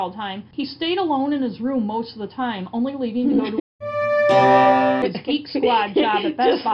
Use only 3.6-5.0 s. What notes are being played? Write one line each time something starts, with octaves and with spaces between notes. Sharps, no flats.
D5
C3 G3